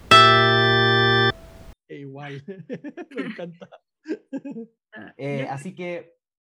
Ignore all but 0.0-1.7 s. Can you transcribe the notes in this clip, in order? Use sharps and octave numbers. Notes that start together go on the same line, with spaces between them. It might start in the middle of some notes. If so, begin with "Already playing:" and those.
A#2 G4 E5 A6